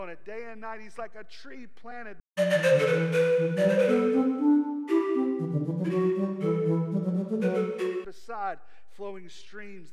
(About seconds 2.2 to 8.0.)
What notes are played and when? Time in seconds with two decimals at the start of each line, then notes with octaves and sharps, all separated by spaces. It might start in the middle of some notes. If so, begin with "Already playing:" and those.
2.37 F#3 D5
2.50 D5
2.54 E3
2.63 C5
2.70 D3
2.79 A4
2.87 E3 B4
3.13 B4
3.38 E3
3.55 F#3 D5
3.63 G3
3.69 C5
3.78 B4
3.88 B3 A4
4.13 C4
4.39 D4
4.89 E4 G4
5.15 C4
5.39 E3
5.52 D3
5.65 E3
5.78 F#3
5.85 E4
5.90 F#3 F#4
6.16 G3
6.41 E3 A4
6.65 E3
6.92 G3
7.04 F#3
7.16 G3
7.29 A3
7.41 F#3 B4
7.55 A4
7.79 F#4